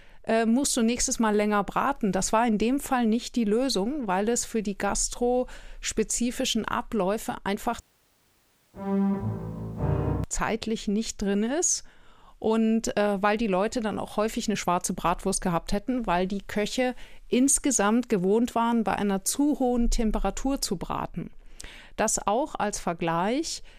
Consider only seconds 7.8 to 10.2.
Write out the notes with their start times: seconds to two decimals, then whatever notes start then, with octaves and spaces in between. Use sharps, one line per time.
8.77 G3
9.19 A1
9.77 C2 G2 B2 D3 D#3